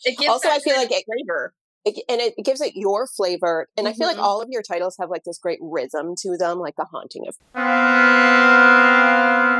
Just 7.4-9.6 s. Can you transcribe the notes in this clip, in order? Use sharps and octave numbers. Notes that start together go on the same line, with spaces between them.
B3 C4 F5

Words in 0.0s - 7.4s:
It gives Also, I feel like of it- flavor. It, and it gives it your flavor. And I feel like Mhm. all of your titles have like this great rhythm to them, like The Haunting of